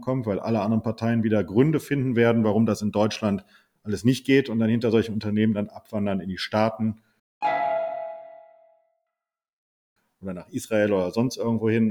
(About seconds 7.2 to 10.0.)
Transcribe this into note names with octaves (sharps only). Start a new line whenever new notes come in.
E5 F5 G#5